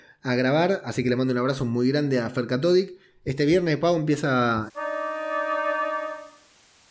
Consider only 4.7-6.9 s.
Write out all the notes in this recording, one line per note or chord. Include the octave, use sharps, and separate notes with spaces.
D4 D#4 D5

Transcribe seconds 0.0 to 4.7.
a grabar. Así que le mando un abrazo muy grande a Fer Este viernes, Pau, empieza.